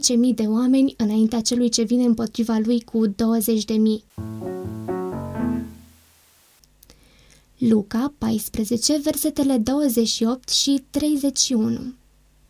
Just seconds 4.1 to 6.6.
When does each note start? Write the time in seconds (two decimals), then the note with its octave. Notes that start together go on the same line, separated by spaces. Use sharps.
4.18 A2
4.41 F#3 C#4 F#4
4.64 A2
4.88 F#3 C#4 F#4
5.12 F#1
5.35 E2 B2 A3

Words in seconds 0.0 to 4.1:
de oameni înaintea celui ce vine împotriva lui cu 20.000?